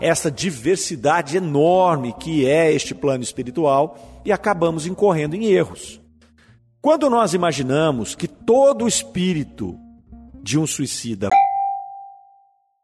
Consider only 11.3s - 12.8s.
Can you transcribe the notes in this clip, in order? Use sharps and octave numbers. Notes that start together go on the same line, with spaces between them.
F#5 G5